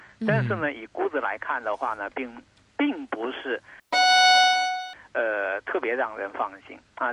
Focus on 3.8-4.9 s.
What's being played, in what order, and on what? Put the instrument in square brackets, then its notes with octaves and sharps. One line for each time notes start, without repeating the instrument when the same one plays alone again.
[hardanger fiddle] F#5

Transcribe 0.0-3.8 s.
但是呢以估值来看的话呢，并并不是